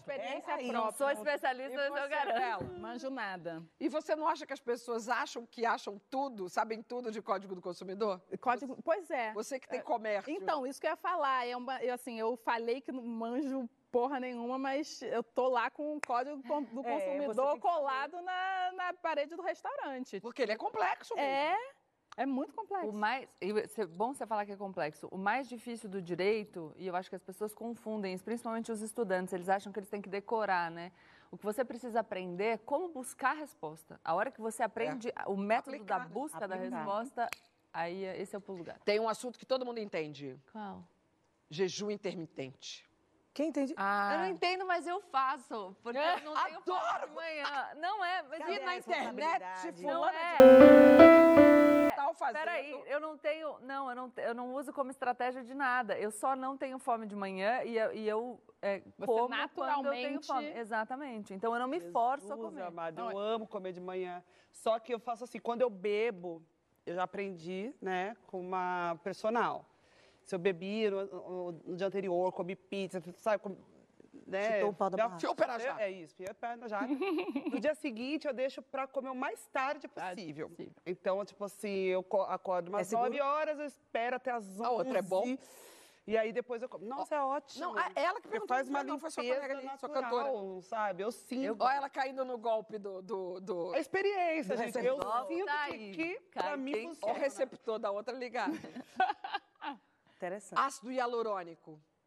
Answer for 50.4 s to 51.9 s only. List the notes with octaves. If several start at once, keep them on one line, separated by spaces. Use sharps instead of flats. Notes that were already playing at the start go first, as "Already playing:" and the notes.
Already playing: B3 C4
D4
E4
D4